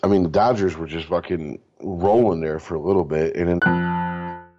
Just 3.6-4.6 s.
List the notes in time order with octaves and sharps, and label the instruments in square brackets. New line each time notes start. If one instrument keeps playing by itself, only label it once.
[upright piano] F2 F#6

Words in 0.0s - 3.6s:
I mean, the Dodgers were just fucking rolling there for a little bit, and then